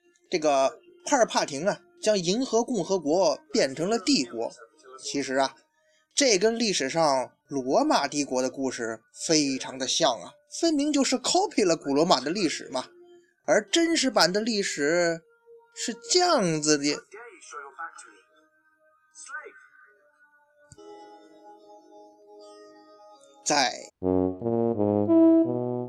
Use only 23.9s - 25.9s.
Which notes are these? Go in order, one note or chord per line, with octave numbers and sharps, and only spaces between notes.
F#2
A#2
G#2
E4
B2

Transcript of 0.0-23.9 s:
这个帕尔帕廷啊，将银河共和国变成了帝国。其实啊，这跟历史上罗马帝国的故事非常的像啊，分明就是 copy 了古罗马的历史嘛。而真实版的历史是这样子的。在